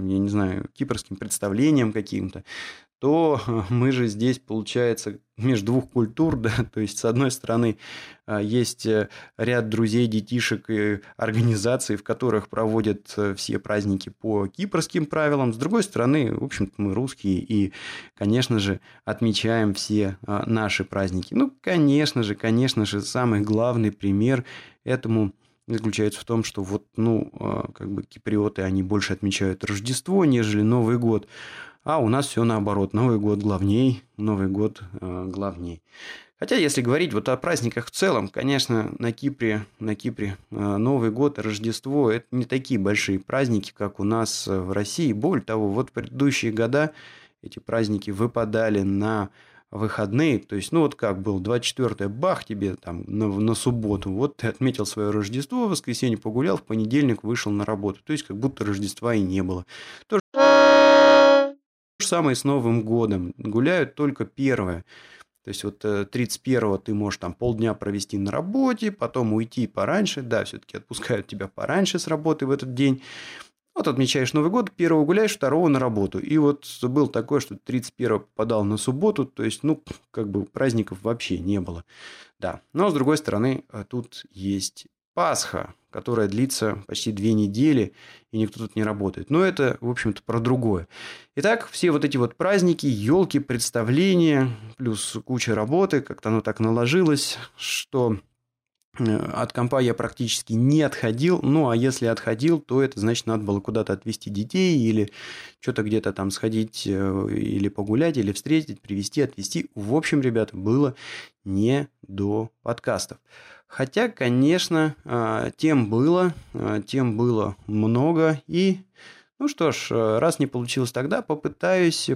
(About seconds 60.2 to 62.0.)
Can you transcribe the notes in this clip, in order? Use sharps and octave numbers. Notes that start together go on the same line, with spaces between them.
C#4 D#4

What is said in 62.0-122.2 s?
же самое с Новым годом, гуляют только первое. То есть вот 31-го э, ты можешь там полдня провести на работе, потом уйти пораньше, да, все-таки отпускают тебя пораньше с работы в этот день, вот отмечаешь Новый год, первого гуляешь, второго на работу. И вот был такое, что 31 попадал на субботу, то есть, ну, как бы праздников вообще не было. Да, но с другой стороны, э, тут есть Пасха, которая длится почти две недели, и никто тут не работает. Но это, в общем-то, про другое. Итак, все вот эти вот праздники, елки, представления, плюс куча работы, как-то оно так наложилось, что от компа я практически не отходил. Ну, а если отходил, то это значит, надо было куда-то отвезти детей или что-то где-то там сходить э, или погулять, или встретить, привезти, отвезти. В общем, ребята, было не до подкастов. Хотя, конечно, э, тем было, тем было много. И, ну что ж, раз не получилось тогда, попытаюсь,